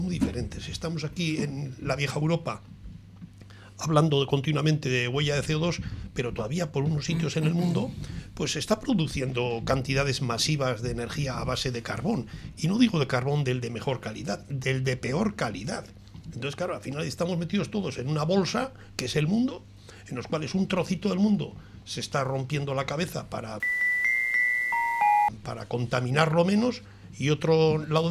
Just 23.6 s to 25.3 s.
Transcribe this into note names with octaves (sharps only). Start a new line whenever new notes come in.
B6
B6
C7
B6
A#5
G#5